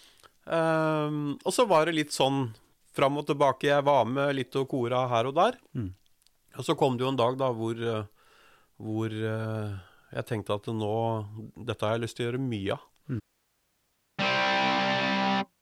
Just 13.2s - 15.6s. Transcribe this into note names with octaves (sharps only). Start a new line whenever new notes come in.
G3 C4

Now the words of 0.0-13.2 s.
Ehm, og så var det litt sånn fram og tilbake. Jeg var med litt og kora her og der. Og så kom det jo en dag da hvor, eh, hvor eh, jeg tenkte at nå Dette har jeg lyst til å gjøre mye av.